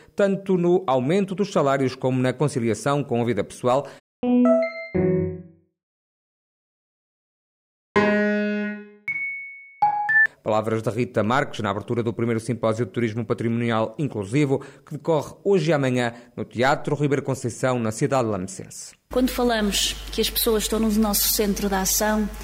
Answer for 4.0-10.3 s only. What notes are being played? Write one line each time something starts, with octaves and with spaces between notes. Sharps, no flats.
B3
E5
C7
F#2 E3 F#3
G#3
C#7
G#5
A6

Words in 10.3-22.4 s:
Palavras da Rita Marques na abertura do primeiro simpósio de turismo patrimonial inclusivo, que decorre hoje e amanhã no Teatro Ribeiro Conceição, na cidade de Lamecense. Quando falamos que as pessoas estão no nosso centro de ação,